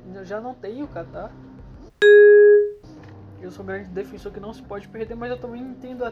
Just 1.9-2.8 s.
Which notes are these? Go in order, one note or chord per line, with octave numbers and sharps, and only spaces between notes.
G#4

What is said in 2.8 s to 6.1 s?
eu sou um grande defensor que não se pode perder, mas eu também entendo a